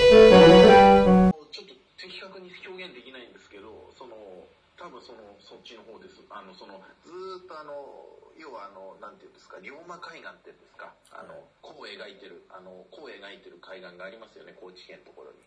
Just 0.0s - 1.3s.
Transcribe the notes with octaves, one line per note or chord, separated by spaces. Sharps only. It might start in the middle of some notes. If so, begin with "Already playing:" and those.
Already playing: B4
A3
F#3
E3
F#3
A3
G3
F#3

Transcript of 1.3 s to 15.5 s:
ちょっと的確に表現できないんですけどその多分そのそっちの方です。あのそのずーっとあの要はあのなんていうんですか龍馬海岸っていうんですかあの弧を描いてるあの弧を描いてる海岸がありますよね高知県のところに。